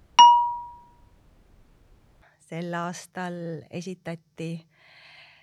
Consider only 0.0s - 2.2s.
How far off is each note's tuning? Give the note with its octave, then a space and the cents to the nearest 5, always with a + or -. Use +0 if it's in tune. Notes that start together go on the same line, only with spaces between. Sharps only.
A#5 +45